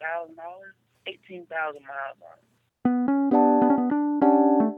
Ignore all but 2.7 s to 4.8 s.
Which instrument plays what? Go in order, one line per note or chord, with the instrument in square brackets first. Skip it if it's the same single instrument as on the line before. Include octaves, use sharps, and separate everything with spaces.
[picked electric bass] B3
C#4
[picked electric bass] B3 [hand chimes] D4 G4 D5 F#5 A5
[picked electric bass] B3
C#4
B3
D4
[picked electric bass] C#4 [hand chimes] D4 G4 D5 F#5 A5
[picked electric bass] A3